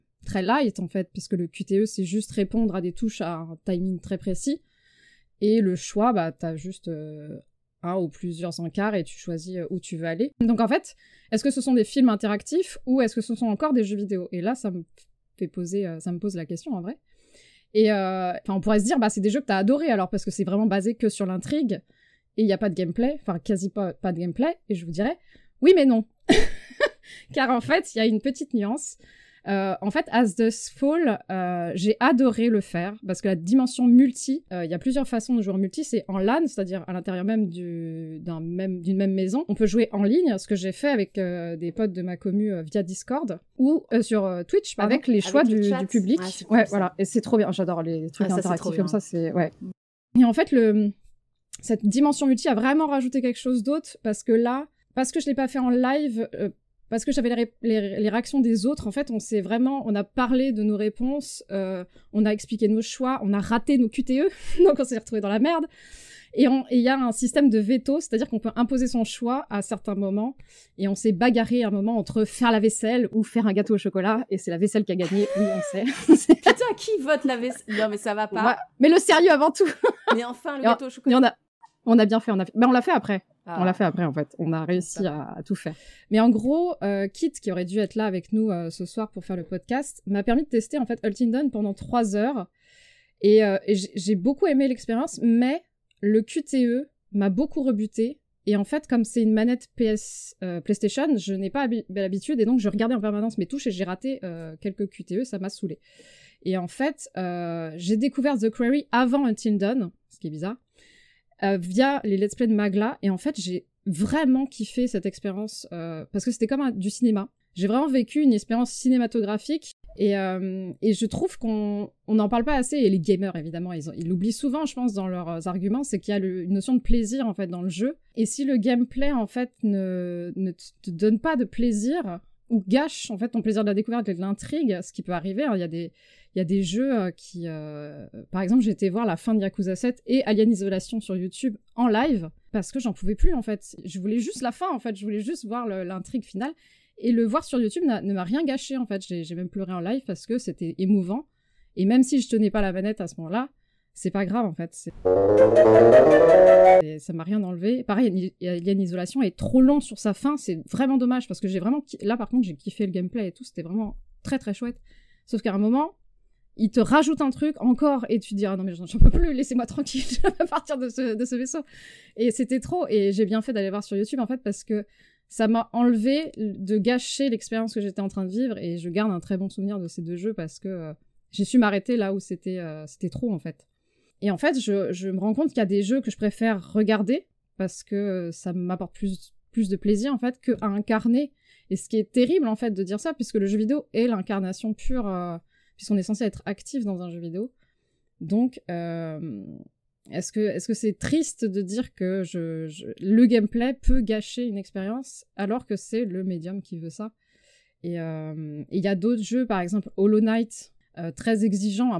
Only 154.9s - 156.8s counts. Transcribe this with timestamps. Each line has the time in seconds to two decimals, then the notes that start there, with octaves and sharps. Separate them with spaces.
155.05 F#2
155.16 G2
155.28 G#2
155.37 C5
155.40 A2
155.51 A#2
155.56 D#5
155.64 A2
155.74 E5
155.79 A#2
155.92 C3 D#5
156.05 D#3
156.11 D5
156.20 E3
156.29 E5
156.33 F#3
156.47 E5
156.65 F#5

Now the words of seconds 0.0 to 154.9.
très light en fait, puisque le QTE c'est juste répondre à des touches à un timing très précis. Et le choix, bah t'as juste euh, un ou plusieurs encarts et tu choisis euh, où tu veux aller. Donc en fait, est-ce que ce sont des films interactifs ou est-ce que ce sont encore des jeux vidéo? Et là, ça me fait poser, ça me pose la question en vrai. Et euh, on pourrait se dire, bah c'est des jeux que t'as adoré alors parce que c'est vraiment basé que sur l'intrigue et il y a pas de gameplay, enfin quasi pas pas de gameplay. Et je vous dirais, oui mais non, car en fait, il y a une petite nuance. Euh, en fait, As Does Fall, euh, j'ai adoré le faire parce que la dimension multi, euh, il y a plusieurs façons de jouer en multi. C'est en LAN, c'est-à-dire à l'intérieur même du d'un même d'une même maison. On peut jouer en ligne, ce que j'ai fait avec des potes de ma commu via Discord ou sur Twitch avec les choix du, public. Ouais, voilà. Et c'est trop bien. J'adore les trucs Ah, ça, interactifs comme ça. C'est ouais. Et en fait, le cette dimension multi a vraiment rajouté quelque chose d'autre parce que là, parce que je l'ai pas fait en live, euh, parce que j'avais les, ré- les- les réactions des autres, en fait, on s'est vraiment, on a parlé de nos réponses, euh, on a expliqué nos choix, on a raté nos QTE, donc on s'est retrouvé dans la merde. Et et il y a un système de veto, c'est-à-dire qu'on peut imposer son choix à certains moments. Et on s'est bagarré à un moment entre faire la vaisselle ou faire un gâteau au chocolat. Et c'est la vaisselle qui a gagné, oui, on sait. Putain, qui vote la vaisselle Non mais ça va pas. Ouais. Mais le sérieux avant tout. Mais enfin le Et on- gâteau au Et chocolat. on a, on a bien fait, on a fait. Mais on l'a fait après. Ah. On l'a fait après en fait. On a réussi à, à tout faire. Mais en gros, euh, Kit qui aurait dû être là avec nous euh, ce soir pour faire le podcast m'a permis de tester en fait Hultingdon pendant trois heures et, euh, et j'ai- beaucoup aimé l'expérience, mais le QTE m'a beaucoup rebuté. Et en fait, comme c'est une manette PS PlayStation, je n'ai pas habi- l'habitude et donc je regardais en permanence mes touches et j'ai raté quelques QTE, ça m'a saoulé. Et en fait, j'ai découvert The Query avant Until Dawn, ce qui est bizarre, euh, via les let's play de Magla. Et en fait, j'ai vraiment kiffé cette expérience euh, parce que c'était comme un- du cinéma. J'ai vraiment vécu une expérience cinématographique et, euh, et je trouve qu'on on n'en parle pas assez. Et les gamers, évidemment, ils l'oublient souvent, je pense, dans leurs arguments, c'est qu'il y a une notion de plaisir en fait dans le jeu. Et si le gameplay en fait ne, ne te donne pas de plaisir ou gâche en fait ton plaisir de la découverte et de l'intrigue, ce qui peut arriver, il y a des il y a des jeux euh, qui, euh, par exemple, j'ai été voir la fin de Yakuza 7 et Alien Isolation sur YouTube en live parce que j'en pouvais plus en fait. Je voulais juste la fin en fait, je voulais juste voir l'intrigue finale. Et le voir sur YouTube ne m'a rien gâché en fait. J'ai même pleuré en live parce que c'était émouvant. Et même si je tenais pas la manette à ce moment-là, c'est pas grave en fait,